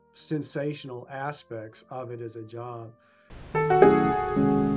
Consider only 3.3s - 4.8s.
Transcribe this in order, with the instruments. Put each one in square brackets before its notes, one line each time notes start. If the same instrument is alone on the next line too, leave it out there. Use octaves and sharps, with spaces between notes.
[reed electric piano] D#3 [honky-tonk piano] A4
[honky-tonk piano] F#4
[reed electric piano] F#3 A3 C#4 E4 [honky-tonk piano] G#4
[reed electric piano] C2
C3 D#3 G#3 C#4